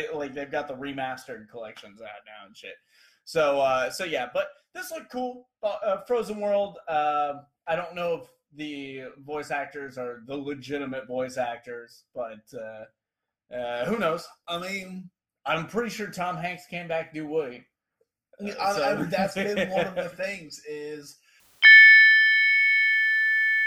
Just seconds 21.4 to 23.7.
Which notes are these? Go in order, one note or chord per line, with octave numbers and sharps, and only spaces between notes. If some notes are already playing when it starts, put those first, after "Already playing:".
A6 C#7 G7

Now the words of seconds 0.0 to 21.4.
like they've got the remastered collections out now and shit. So uh, so yeah, but this looked cool. Uh, Frozen World. Uh, I don't know if the voice actors are the legitimate voice actors, but uh, uh, who knows? I mean, I'm pretty sure Tom Hanks came back to do Woody. I, so. I, that's been one of the things is